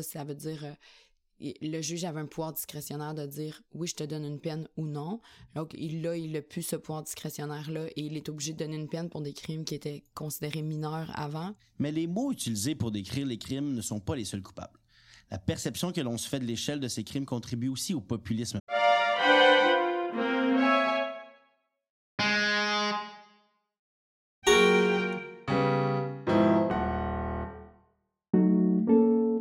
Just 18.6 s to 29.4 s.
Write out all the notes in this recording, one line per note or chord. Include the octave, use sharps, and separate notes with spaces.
D5 F5 A#5
D4 B4 C5 F#5 G5 B5
F4
A#3 C4 A#4
C#5 E5 G#5
G#3
F#3 A#3 F4 F#4 G#4 A#4 G5 A#5
C#3 G3 B3
G#2 B2 D#3 F3 E4
D#1 F#5
F#3 A3 D#4 F#4
A#3 C#4 A4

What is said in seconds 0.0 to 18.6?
ça veut dire euh, le juge avait un pouvoir discrétionnaire de dire oui, je te donne une peine ou non. Donc il a il a plus ce pouvoir discrétionnaire là et il est obligé de donner une peine pour des crimes qui étaient considérés mineurs avant. Mais les mots utilisés pour décrire les crimes ne sont pas les seuls coupables. La perception que l'on se fait de l'échelle de ces crimes contribue aussi au populisme